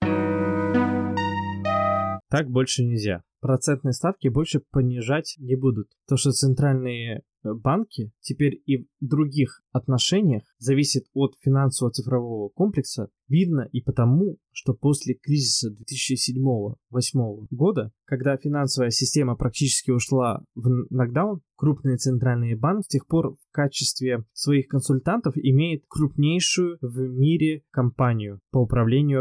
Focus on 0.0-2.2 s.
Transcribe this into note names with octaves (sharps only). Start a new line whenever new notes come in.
G2 E3 F#3 D#4 B4
B3
A#5
D#5 E5 G5 D#6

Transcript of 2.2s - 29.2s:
так больше нельзя. Процентные ставки больше понижать не будут. То, что центральные банки теперь и других отношениях зависит от финансового цифрового комплекса, видно и потому, что после кризиса 2007-2008 года, когда финансовая система практически ушла в нокдаун, крупные центральные банки с тех пор в качестве своих консультантов имеют крупнейшую в мире компанию по управлению